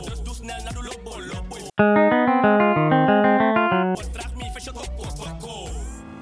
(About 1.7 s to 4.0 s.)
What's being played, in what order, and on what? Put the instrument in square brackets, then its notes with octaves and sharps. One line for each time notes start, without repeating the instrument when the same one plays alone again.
[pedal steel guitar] G#3
D#4
B3
C4
G#3
F4
D#3
C4
G#3
C4
A3
F4
F#3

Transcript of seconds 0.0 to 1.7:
Dus doe snel naar de lobo lobo.